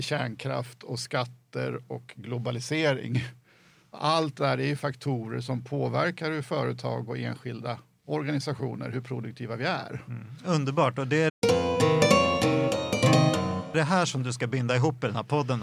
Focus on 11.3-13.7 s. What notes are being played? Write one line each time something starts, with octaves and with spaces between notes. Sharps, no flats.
A#4
F2 B4
C3 D#3
D5
F2 C#5
C3 D#3
F2 D#5
D5
C3 D#3
D#5
F#2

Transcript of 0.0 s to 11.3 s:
kärnkraft och skatter och globalisering. Allt det här är faktorer som påverkar hur företag och enskilda organisationer, hur produktiva vi är. Mm. Underbart, och det är